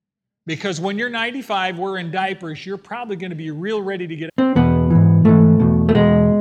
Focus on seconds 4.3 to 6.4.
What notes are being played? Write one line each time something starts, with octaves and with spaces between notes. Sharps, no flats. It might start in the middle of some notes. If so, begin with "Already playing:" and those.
C4
E2 B2 B3
G#2 E3
G#2 E3 A3
E2 B2
A3
E2 B2 G#3